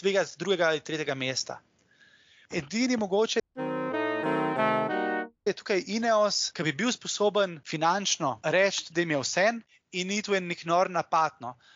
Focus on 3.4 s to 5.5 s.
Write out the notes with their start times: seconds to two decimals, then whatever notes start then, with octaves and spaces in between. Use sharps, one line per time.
3.57 D#3 F#3 C4
3.90 A2 A3 D#4
4.23 D#3 F#3 A3 C4
4.56 C3 D#3 A3
4.89 G3 A#3 D#4 F#4